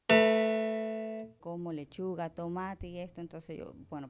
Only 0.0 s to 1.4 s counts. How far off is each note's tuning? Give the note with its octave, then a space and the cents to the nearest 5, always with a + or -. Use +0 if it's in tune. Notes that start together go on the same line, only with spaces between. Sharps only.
A3 +0 B4 +0 A5 +45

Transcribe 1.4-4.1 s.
como lechuga, tomate y esto, entonces yo, bueno,